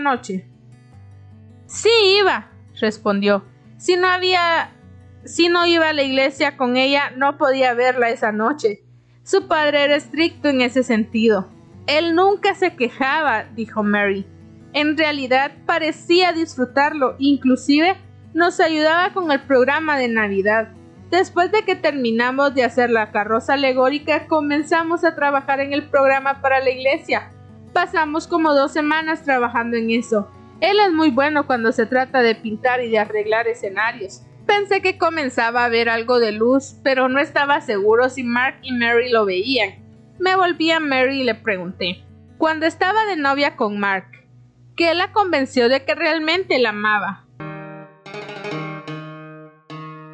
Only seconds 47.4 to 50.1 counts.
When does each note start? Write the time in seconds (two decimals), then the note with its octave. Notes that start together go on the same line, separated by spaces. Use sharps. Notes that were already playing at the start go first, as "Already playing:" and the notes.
Already playing: D#3 G3
48.06 G3
48.14 G#3
48.22 G3
48.29 G#3
48.36 G3
48.44 G#3
48.51 D#3 G3
48.87 D#3
49.70 D#3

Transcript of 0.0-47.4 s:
noche? Sí, iba, respondió. Si no había si no iba a la iglesia con ella, no podía verla esa noche. Su padre era estricto en ese sentido. Él nunca se quejaba, dijo Mary. En realidad parecía disfrutarlo, inclusive nos ayudaba con el programa de Navidad. Después de que terminamos de hacer la carroza alegórica, comenzamos a trabajar en el programa para la iglesia. Pasamos como dos semanas trabajando en eso. Él es muy bueno cuando se trata de pintar y de arreglar escenarios. Pensé que comenzaba a ver algo de luz, pero no estaba seguro si Mark y Mary lo veían. Me volví a Mary y le pregunté, cuando estaba de novia con Mark, ¿qué la convenció de que realmente la amaba?